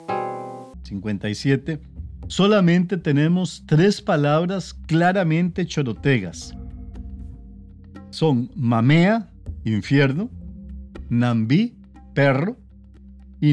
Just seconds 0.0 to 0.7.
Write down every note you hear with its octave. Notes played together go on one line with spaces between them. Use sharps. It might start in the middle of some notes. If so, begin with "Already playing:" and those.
Already playing: E3
B2 G3 C4 G#4